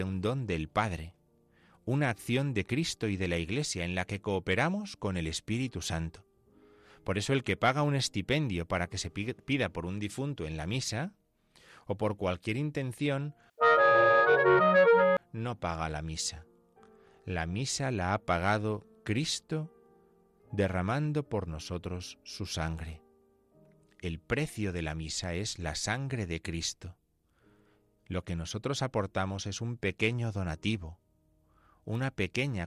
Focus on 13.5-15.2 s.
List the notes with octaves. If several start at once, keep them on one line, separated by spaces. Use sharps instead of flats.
A#3 A#4 D#5
A#2 G#4 C#5
A#2
A#2
C#3 F#4 A#4
C#5
C#3 F#4 A#4
F#3 D#5
F#3 C#5
A#4
F#3 G#4 C#5